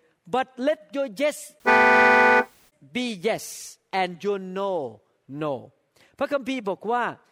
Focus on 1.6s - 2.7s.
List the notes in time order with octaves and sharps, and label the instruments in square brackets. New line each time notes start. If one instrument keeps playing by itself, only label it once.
[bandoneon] A3 B3 G4 A4 B4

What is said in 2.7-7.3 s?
be yes and your no no พระคัมภีร์บอกว่า